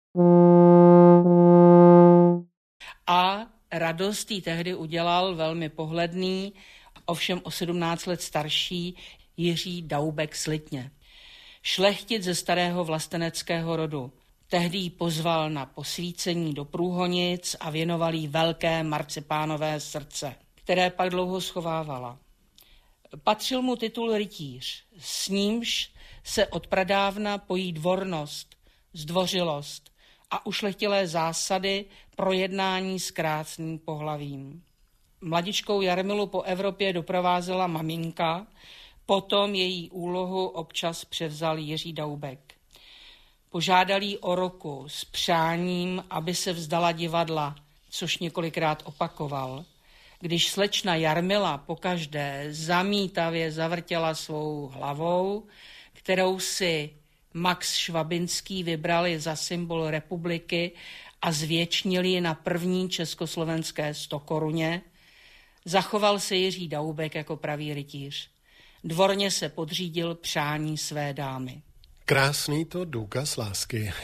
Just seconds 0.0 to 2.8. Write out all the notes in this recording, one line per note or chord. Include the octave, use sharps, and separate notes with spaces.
F3
F3